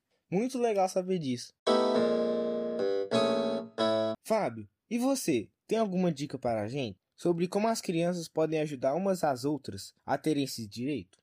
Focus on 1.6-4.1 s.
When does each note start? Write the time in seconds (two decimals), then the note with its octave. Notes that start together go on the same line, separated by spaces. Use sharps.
1.67 A3 B3 D#4 E4 G4 C#6
1.95 F2 A#2 G#3
2.79 G2
3.12 A#1 A3 C#4 C#5 C#6 D#6
3.78 A2 E4 C#5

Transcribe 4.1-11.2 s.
Fábio, e você? Tem alguma dica para a gente? Sobre como as crianças podem ajudar umas às outras a terem esse direito?